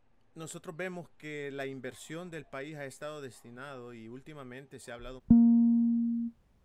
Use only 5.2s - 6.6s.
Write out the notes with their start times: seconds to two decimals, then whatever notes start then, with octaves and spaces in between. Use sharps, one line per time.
5.30 A#3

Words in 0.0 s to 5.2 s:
nosotros vemos que la inversión del país ha estado destinado y últimamente se ha hablado